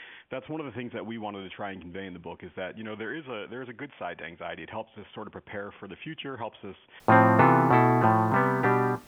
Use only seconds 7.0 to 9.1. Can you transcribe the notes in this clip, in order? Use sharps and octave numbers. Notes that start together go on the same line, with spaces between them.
A2 F3 C4
C3 E3 B3 F4 A4
B2 A3 E4 A4
A2 F3 A3
C3 G3 B3
B2 G3 D4 G4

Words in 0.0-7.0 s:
that's one of the things that we wanted to try and convey in the book is that you know there is a there is a good side to anxiety. It helps us sort of prepare for the future, helps us